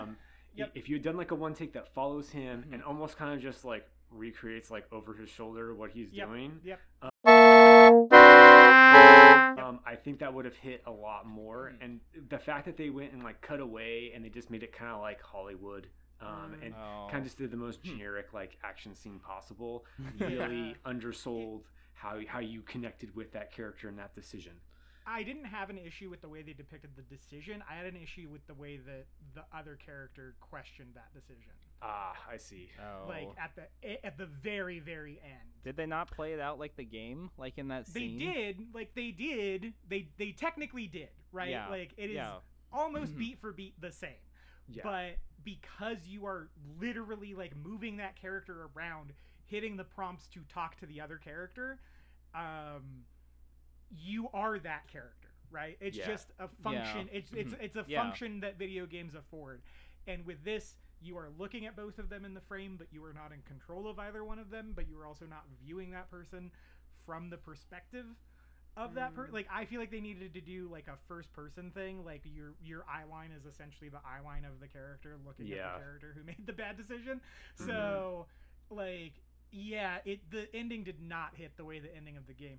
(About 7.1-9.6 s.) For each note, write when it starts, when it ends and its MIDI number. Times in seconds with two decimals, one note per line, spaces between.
7.27 8.01 58
7.27 7.88 76
7.27 7.88 81
7.27 7.88 85
8.12 9.54 60
8.12 8.63 62
8.12 8.69 66
8.12 8.69 71
8.12 8.69 84
8.93 9.33 49
8.93 9.32 69
8.93 9.32 80
8.93 9.32 83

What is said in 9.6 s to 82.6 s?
um, I think that would have hit a lot more. Mhm. And the fact that they went and like cut away and they just made it kind of like Hollywood, um, Mm. and Oh. kind of just did the most Hmm. generic like action scene possible, Yeah. really undersold how how you connected with that character and that decision. I didn't have an issue with the way they depicted the decision. I had an issue with the way that the other character questioned that decision. Ah, I see. Oh. Like at the at the very very end. did they not play it out like the game, like in that scene? They did, like they did. They they technically did, right? Yeah, Like it is yeah. almost beat for beat the same. Yeah. But because you are literally like moving that character around, hitting the prompts to talk to the other character, um, you are that character, right? It's Yeah. just a function. Yeah. It's it's it's a Yeah. function that video games afford. And with this, you are looking at both of them in the frame, but you are not in control of either one of them. But you are also not viewing that person from the perspective of that person. Like I feel like they needed to do like a first person thing. Like your your eye line is essentially the eye line of the character looking at the character who made the bad decision. So like yeah, it the ending did not hit the way the ending of the game